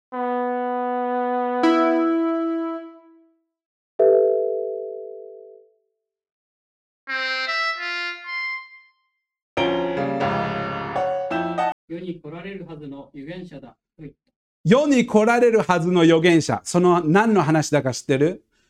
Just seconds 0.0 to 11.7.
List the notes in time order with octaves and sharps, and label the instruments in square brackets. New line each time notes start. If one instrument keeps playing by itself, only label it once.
[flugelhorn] B3
[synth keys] E4
[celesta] G4 A4 B4 E5
[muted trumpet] C4
E5
F4
C6
[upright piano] D2 F3 C#4 A#5 D7 G7
C#3 G3 A#3
F1 C#2 G#2 C#3
C#5 F#5
F2 E4 G6 E7
D#5 F#5 A5